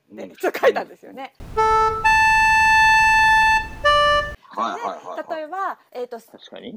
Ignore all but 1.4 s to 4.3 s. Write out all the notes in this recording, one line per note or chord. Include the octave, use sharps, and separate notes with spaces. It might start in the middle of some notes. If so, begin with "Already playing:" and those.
A4
A5
D5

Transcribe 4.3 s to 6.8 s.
はいはいはいはいで例えば、えー、と確かに。